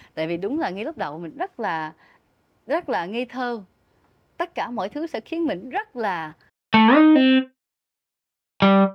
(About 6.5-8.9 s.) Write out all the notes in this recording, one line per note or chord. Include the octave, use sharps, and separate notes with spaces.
A3
D#4
C4
G3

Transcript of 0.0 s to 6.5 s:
Tại vì đúng là ngay lúc đầu mình rất là rất là ngây thơ. Tất cả mọi thứ sẽ khiến mình rất là